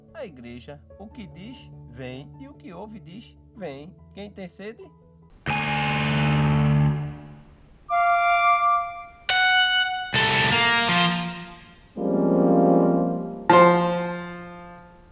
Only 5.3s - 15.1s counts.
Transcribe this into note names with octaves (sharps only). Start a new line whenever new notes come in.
D2 G#5
F5 D6
F#5
C2 A4
A#3
F3
F3 G3 G#3 A#3 C4 C#4
F3 C5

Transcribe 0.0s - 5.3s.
A igreja. O que diz, vem. E o que ouve, diz, vem. Quem tem sede,